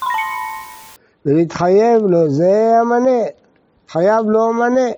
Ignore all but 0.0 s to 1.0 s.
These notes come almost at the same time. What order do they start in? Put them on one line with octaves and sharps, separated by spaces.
C6 B5 A#6 A5 C#7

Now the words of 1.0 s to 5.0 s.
ולהתחייב לו זה המנה. חייב לו מנה.